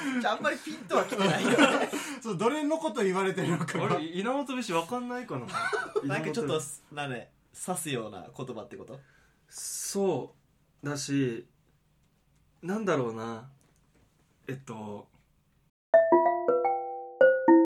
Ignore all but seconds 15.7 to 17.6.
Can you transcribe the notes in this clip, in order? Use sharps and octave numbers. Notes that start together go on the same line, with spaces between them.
E5
F4
F5
B4
G5
C5
E4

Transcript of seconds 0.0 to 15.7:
あんまりピンとは来てないよね。そう、どれのこと言われてるのかが。あれ。稲本節わかんないかな？なんかちょっとなね刺すような言葉ってこと？そうだしなんだろうなえっと